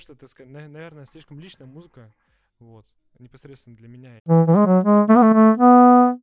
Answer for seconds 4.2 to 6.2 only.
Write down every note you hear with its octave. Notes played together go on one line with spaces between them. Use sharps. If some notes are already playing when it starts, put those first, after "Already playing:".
E3
E3
G#3
F#3
G#3
A3
B3
A3
A3
B3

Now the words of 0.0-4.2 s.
что это, наверное, слишком личная музыка, вот, непосредственно для меня.